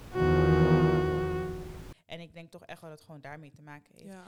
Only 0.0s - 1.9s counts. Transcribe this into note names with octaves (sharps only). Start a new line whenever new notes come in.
E2 D#3 F3 F#4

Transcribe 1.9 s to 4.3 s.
En ik denk toch echt wel dat het gewoon daarmee te maken heeft.